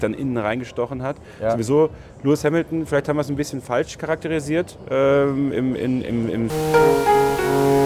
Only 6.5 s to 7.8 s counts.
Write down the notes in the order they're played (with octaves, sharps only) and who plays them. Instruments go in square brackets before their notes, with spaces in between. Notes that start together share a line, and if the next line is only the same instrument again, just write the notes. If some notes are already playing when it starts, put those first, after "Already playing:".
Already playing: [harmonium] D#3
[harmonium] C#3 [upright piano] A#4
[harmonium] C#3 [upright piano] G#4
[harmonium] C#3 [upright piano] F#4